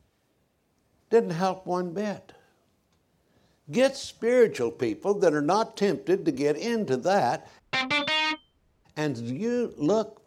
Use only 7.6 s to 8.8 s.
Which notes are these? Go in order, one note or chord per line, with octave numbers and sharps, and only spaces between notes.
C4
D4
D#4